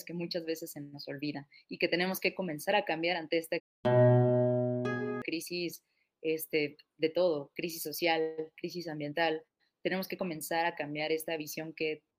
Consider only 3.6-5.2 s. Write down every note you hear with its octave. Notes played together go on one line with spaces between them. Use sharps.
B2
G#4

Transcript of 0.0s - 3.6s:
que muchas veces se nos olvidan y que tenemos que comenzar a cambiar ante esta